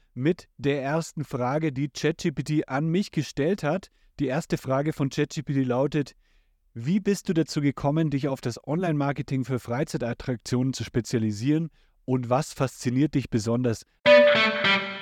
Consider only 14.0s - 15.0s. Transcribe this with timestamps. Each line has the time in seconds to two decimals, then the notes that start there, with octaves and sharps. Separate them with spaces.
14.06 B3 D5
14.36 A3
14.65 G3